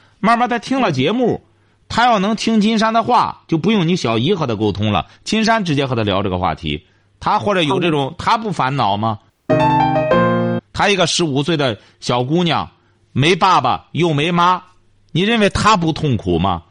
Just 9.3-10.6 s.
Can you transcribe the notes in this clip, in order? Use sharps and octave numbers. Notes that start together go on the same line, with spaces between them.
C3 D#3 D#5
A5
A5
G5
D#5
A#2 F3 C5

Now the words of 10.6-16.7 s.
他一个十五岁的小姑娘，没爸爸又没妈，你认为他不痛苦吗？